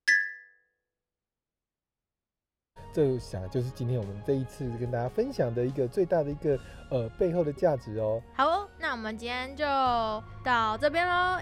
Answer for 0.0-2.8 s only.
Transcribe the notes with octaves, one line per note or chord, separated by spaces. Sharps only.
G#6 A6 B6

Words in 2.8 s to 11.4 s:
这想就是今天我们这一次跟大家分享的一个最大的一个呃背后的价值哦。好哦，那我们今天就到这边喽。